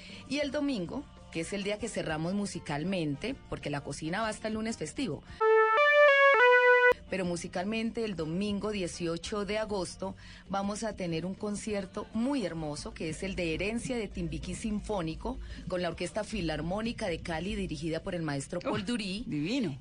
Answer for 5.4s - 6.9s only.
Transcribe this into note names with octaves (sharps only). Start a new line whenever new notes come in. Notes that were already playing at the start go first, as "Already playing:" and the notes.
Already playing: A4
D5
C#5
A4
B4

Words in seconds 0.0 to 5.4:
Y el domingo, que es el día que cerramos musicalmente, porque la cocina va hasta el lunes festivo,